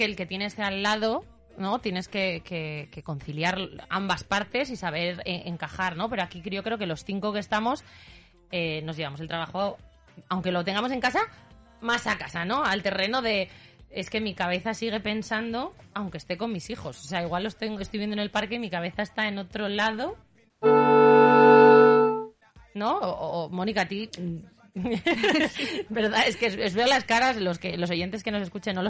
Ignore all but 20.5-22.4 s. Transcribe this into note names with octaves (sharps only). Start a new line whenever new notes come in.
D3 B3 A4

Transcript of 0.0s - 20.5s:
el que tienes al lado, ¿no? Tienes que, que- que conciliar ambas partes y saber eh, encajar, ¿no? Pero aquí yo creo que los cinco que estamos eh, nos llevamos el trabajo, aunque lo tengamos en casa, más a casa, ¿no? Al terreno de, es que mi cabeza sigue pensando, aunque esté con mis hijos. O sea, igual los tengo, estoy viendo en el parque y mi cabeza está en otro lado,